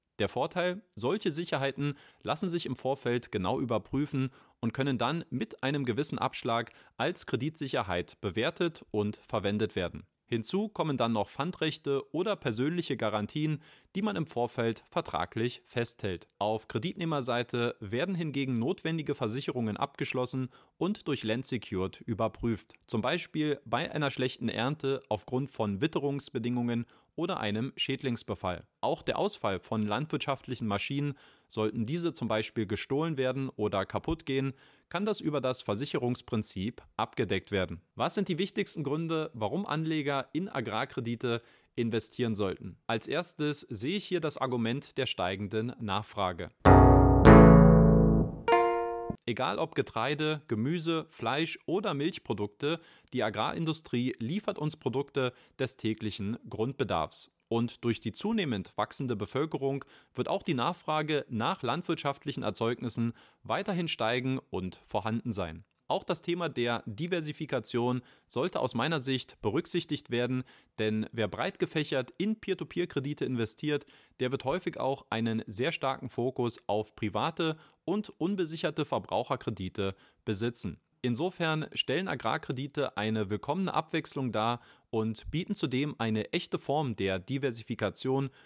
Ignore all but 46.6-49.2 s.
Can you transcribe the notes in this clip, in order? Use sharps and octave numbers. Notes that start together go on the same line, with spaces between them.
B1 F#2 C#3
A1 A2 C#3 E3
F4 A#4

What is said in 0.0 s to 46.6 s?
Der Vorteil, solche Sicherheiten lassen sich im Vorfeld genau überprüfen und können dann mit einem gewissen Abschlag als Kreditsicherheit bewertet und verwendet werden. Hinzu kommen dann noch Pfandrechte oder persönliche Garantien, die man im Vorfeld vertraglich festhält. Auf Kreditnehmerseite werden hingegen notwendige Versicherungen abgeschlossen und durch Land Secured überprüft. Zum Beispiel bei einer schlechten Ernte aufgrund von Witterungsbedingungen oder einem Schädlingsbefall. Auch der Ausfall von landwirtschaftlichen Maschinen, sollten diese zum Beispiel gestohlen werden oder kaputt gehen, kann das über das Versicherungsprinzip abgedeckt werden. Was sind die wichtigsten Gründe, warum Anleger in Agrarkredite investieren sollten? Als erstes sehe ich hier das Argument der steigenden Nachfrage.